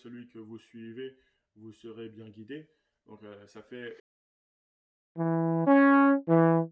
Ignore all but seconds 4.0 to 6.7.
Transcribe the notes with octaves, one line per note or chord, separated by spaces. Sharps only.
E3
C#4
E3